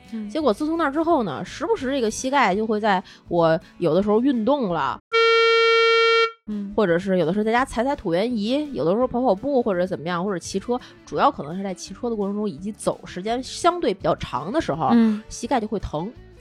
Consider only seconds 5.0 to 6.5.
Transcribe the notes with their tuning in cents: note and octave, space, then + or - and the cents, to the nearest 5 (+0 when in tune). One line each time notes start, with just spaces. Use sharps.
A#4 -35